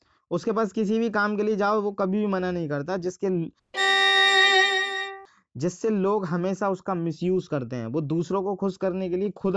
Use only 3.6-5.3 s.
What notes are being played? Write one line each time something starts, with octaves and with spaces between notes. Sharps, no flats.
G4 A#6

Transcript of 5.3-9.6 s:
जिससे लोग हमेशा उसका मिसयूज करते हैं। वो दूसरों को खुश करने के लिए खुद